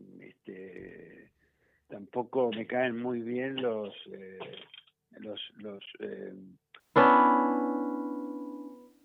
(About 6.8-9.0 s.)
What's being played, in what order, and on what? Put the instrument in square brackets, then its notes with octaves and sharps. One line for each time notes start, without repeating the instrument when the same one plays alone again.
[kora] B3 C#4 D4 E4